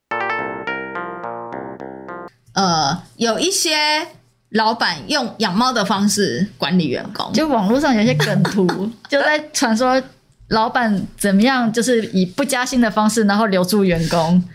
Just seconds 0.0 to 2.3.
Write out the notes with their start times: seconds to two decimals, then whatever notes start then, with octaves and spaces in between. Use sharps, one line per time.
0.11 A#2 A4
0.20 G4
0.30 A4
0.39 C2
0.67 C2 A#4
0.95 F3
1.24 A#2
1.53 C2
1.80 C2
2.09 F3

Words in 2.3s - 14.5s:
呃有一些？老板用养猫的方式管理员工，就网络上有些梗图， 就在传说老板怎么样，就是以不加薪的方式，然后留住员工。